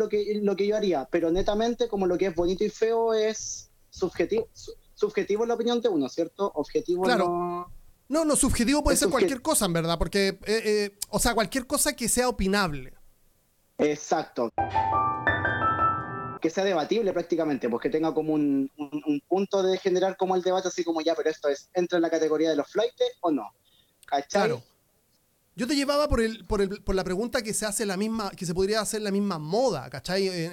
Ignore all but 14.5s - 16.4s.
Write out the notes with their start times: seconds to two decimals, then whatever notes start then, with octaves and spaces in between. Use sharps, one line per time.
14.58 G5
14.75 A5
14.92 D6
15.27 A6
15.45 G6
15.61 E6
15.79 E6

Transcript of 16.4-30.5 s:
que sea debatible prácticamente, pues que tenga como un, punto de generar como el debate, así como ya, pero esto es, ¿entra en la categoría de los flights o no? ¿Cachai? Claro. Yo te llevaba por, el, por, el, por la pregunta que se hace la misma, que se podría hacer la misma moda, ¿cachai? En,